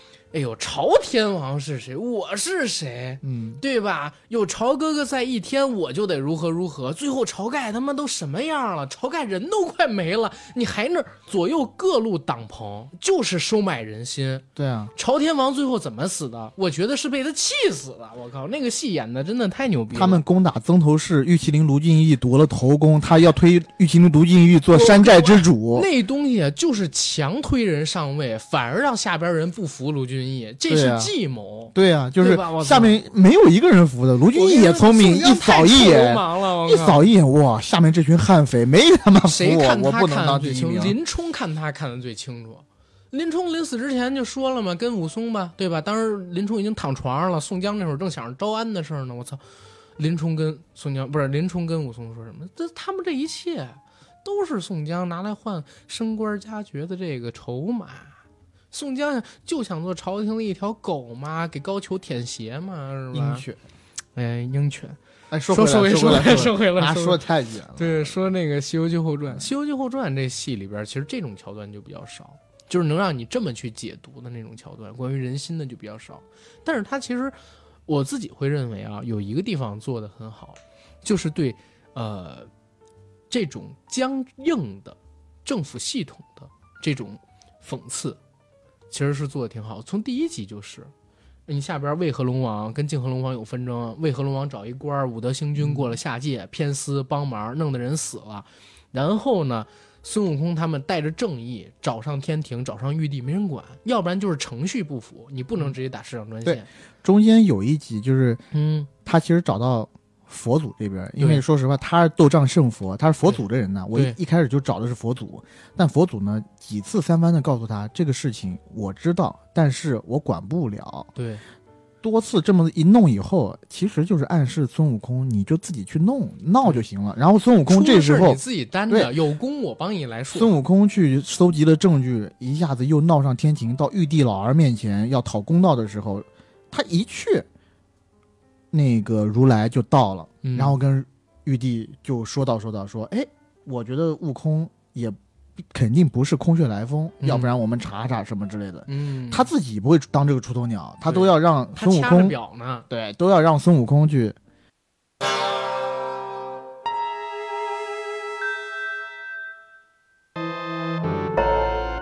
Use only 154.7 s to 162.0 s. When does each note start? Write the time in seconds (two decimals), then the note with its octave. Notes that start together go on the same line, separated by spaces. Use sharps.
155.21 C3 G3 A#3
156.86 G#4 E5 A#5
158.42 G6
160.36 E3 C5 D#5 A5
161.04 F#2 D3 G3 A4
161.37 A1 F4 C5 C#5 D#5 F#5 A#5